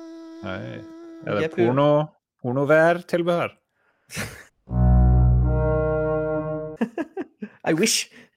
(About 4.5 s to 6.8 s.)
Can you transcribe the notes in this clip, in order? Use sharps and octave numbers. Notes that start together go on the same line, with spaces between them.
B1
D#3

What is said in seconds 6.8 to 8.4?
I wish.